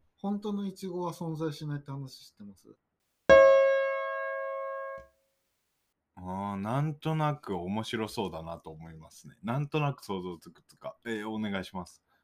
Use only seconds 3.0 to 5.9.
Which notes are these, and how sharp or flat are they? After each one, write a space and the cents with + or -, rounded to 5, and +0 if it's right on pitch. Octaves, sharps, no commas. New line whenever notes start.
C#5 -40 E5 -35